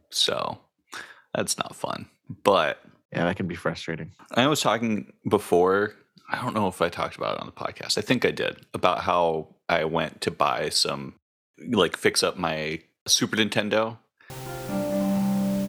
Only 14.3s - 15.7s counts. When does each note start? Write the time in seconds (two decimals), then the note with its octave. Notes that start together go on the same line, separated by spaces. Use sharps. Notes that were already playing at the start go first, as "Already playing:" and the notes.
Already playing: C3 G4
14.46 F4
14.68 G3 A#3 D4
14.92 D4
15.00 C4
15.11 C3 D4